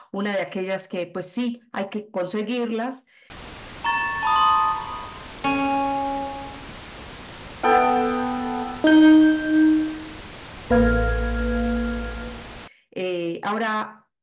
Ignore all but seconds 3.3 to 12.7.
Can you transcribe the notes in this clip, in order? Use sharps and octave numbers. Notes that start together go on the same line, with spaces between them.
A#5 C#6 A6
A5 B5 D#6
C6
C#4
B3 A4 G5
D#4 G6
A1 A#3 B4 F5 F6 G#6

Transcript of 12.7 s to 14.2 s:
Eh, ahora,